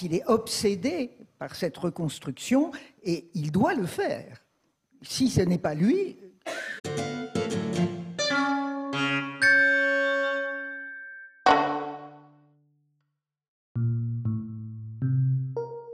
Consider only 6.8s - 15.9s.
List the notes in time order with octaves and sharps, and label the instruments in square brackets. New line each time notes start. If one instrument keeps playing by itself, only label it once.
[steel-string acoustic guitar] D3 F#4 C5
B3 F5 F#5
A3 A#3 C#4 A4 B4 F5
F#2 A2 D3 E3 F#3
D2 G2 A#2 F3 E5 F5
[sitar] D5
C#4
C#3
[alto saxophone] C#4 [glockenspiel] G6 A6 C#7
[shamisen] D3 D4 F#4
[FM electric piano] A#2
A2
C3
A#4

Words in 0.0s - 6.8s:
Il est obsédé par cette reconstruction et il doit le faire. Si ce n'est pas lui,